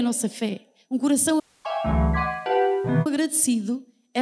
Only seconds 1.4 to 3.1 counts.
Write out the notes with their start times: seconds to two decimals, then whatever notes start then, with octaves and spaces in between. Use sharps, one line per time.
1.65 E5 F5 G5 G#5 C#6 D6
1.84 C#2 D3 E3 F#3 A3
2.13 D#5 F#5 C6 D6 G#6 B6
2.46 F4 G4 B4 F#5 A5
2.84 B2 D#3 E3 B3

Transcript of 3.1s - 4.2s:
agradecido é